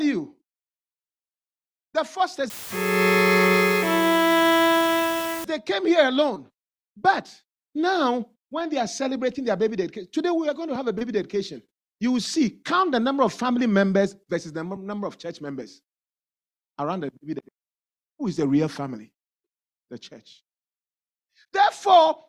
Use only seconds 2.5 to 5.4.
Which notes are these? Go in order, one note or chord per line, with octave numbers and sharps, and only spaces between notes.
F#3 G#4 A4
E4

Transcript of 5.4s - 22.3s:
they came here alone. But now, when they are celebrating their baby dedication, today we are going to have a baby dedication. You will see, count the number of family members versus the number of church members around the baby dedication. Who is the real family? The church. Therefore,